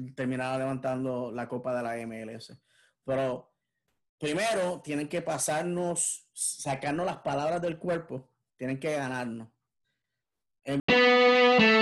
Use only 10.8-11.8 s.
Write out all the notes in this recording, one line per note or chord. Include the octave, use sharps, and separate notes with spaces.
B3
A3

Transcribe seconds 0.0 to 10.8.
terminara levantando la copa de la MLS. Pero primero tienen que pasarnos, sacarnos las palabras del cuerpo, tienen que ganarnos. En